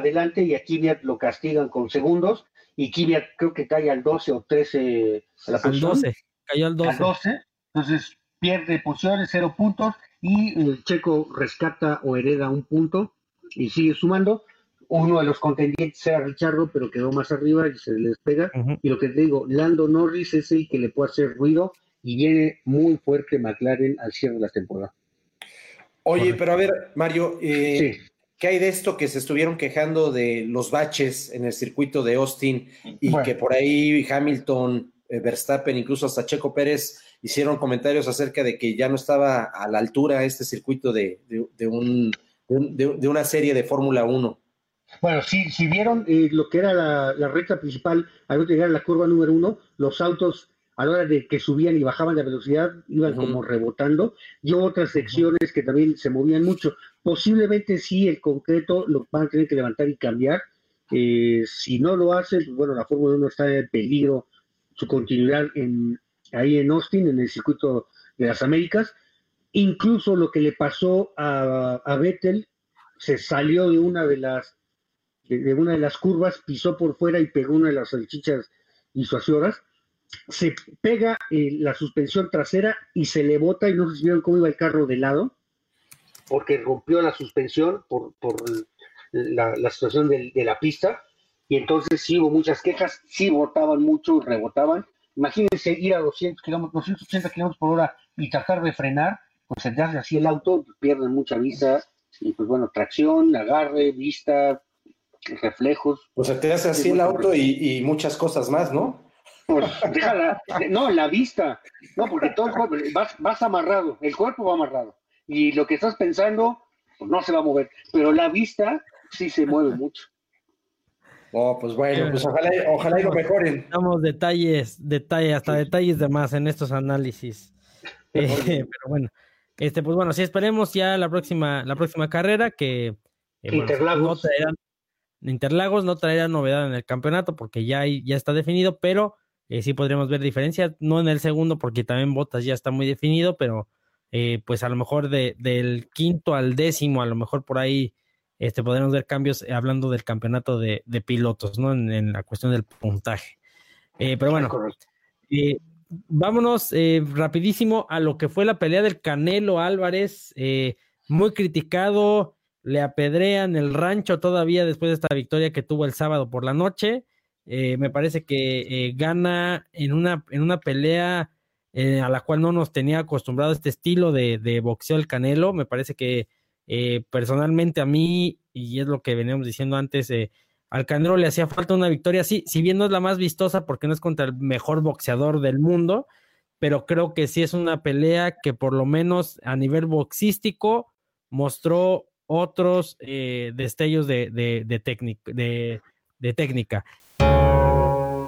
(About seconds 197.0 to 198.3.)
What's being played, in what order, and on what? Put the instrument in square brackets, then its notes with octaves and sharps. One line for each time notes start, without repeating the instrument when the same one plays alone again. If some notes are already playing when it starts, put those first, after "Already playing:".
[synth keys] D2 [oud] C#3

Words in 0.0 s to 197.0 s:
adelante y a Kiviat lo castigan con segundos y Kvyat creo que cae al 12 o 13 a la al 12, cayó al 12. Al 12, entonces pierde posiciones, cero puntos y el Checo rescata o hereda un punto y sigue sumando. uno de los contendientes era Richardo, pero quedó más arriba y se le despega. Y lo que te digo, Lando Norris es el que le puede hacer ruido y viene muy fuerte McLaren al cierre de la temporada. Oye, pero a ver, Mario, eh, ¿qué hay de esto que se estuvieron quejando de los baches en el circuito de Austin y que por ahí Hamilton, eh, Verstappen, incluso hasta Checo Pérez hicieron comentarios acerca de que ya no estaba a la altura este circuito de, un, de, una serie de Fórmula 1? Bueno, si, si vieron eh, lo que era la, la recta principal, al llegar a la curva número uno, los autos a la hora de que subían y bajaban de velocidad, iban como rebotando, y otras secciones que también se movían mucho. Posiblemente sí, el concreto lo van a tener que levantar y cambiar. Eh, si no lo hacen, pues bueno, la Fórmula 1 está en peligro su continuidad en, ahí en Austin, en el circuito de las Américas. Incluso lo que le pasó a, a Vettel, se salió de una de las de, una de las curvas, pisó por fuera y pegó una de las salchichas disuasoras se pega eh, la suspensión trasera y se le bota y no se vieron cómo iba el carro de lado, porque rompió la suspensión por, por la, situación de, la pista, y entonces sí hubo muchas quejas, sí botaban mucho, rebotaban. Imagínense ir a 200 kilómetros, 280 kilómetros por hora y tratar de frenar, pues se hace así el auto, pierden mucha vista, y pues bueno, tracción, agarre, vista, reflejos. O sea, te hace así el auto y muchas cosas más, ¿no? déjala, no, la vista, no, porque todo el cuerpo, vas, amarrado, el cuerpo va amarrado, y lo que estás pensando, pues no se va a mover, pero la vista sí se mueve mucho. Oh, pues bueno, pues ojalá, ojalá y lo mejoren. Damos detalles, detalles, hasta detalles de más en estos análisis. Eh, pero bueno, este, pues bueno, sí esperemos ya la próxima, la próxima carrera que eh, Interlagos. no Interlagos no traerá novedad en el campeonato porque ya, ya está definido, pero eh, sí podríamos ver diferencia, no en el segundo porque también Botas ya está muy definido, pero eh, pues a lo mejor de, del quinto al décimo, a lo mejor por ahí este, podremos ver cambios eh, hablando del campeonato de, pilotos, ¿no? En, la cuestión del puntaje. pero bueno, vámonos rapidísimo a lo que fue la pelea del Canelo Álvarez, muy criticado, le apedrean el rancho todavía después de esta victoria que tuvo el sábado por la noche. Eh, me parece que eh, gana en una, en una pelea eh, a la cual no nos tenía acostumbrado este estilo de, de boxeo el Canelo. Me parece que personalmente a mí, y es lo que veníamos diciendo antes, al Canelo le hacía falta una victoria, sí, si bien no es la más vistosa porque no es contra el mejor boxeador del mundo, pero creo que sí es una pelea que por lo menos a nivel boxístico mostró otros destellos de, de, de, técnica.